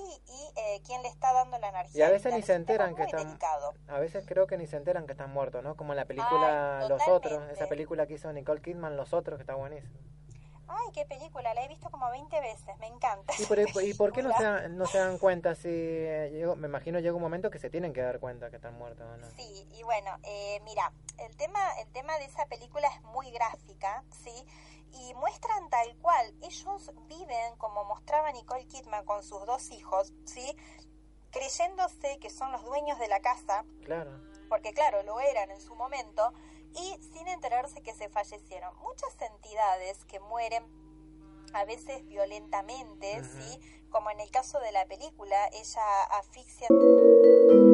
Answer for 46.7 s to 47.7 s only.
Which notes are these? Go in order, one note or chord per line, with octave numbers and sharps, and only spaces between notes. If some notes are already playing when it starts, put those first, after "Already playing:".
Already playing: A#3 C#4 E4 C5 C#5
B4
A#4
B4
G#3 B3 E4 B4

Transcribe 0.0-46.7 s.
y, eh, quien le está dando la energía. Y a veces ni se enteran que están... A veces creo que ni se enteran que están muertos, ¿no? Como en la película Los Otros, esa película que hizo Nicole Kidman, Los Otros, que está buenísimo. Ay, qué película, la he visto como 20 veces, me encanta. ¿Y por, qué no se, no se dan cuenta si, eh, me imagino llega un momento que se tienen que dar cuenta que están muertos o no? Sí, y bueno, eh, mira, el tema, el tema de esa película es muy gráfica, ¿sí? Y muestran tal cual, ellos viven como mostraba Nicole Kidman con sus dos hijos, ¿sí? Creyéndose que son los dueños de la casa. Claro. Porque claro, lo eran en su momento y sin enterarse que se fallecieron. Muchas entidades que mueren a veces violentamente, ¿sí? Como en el caso de la película, ella asfixia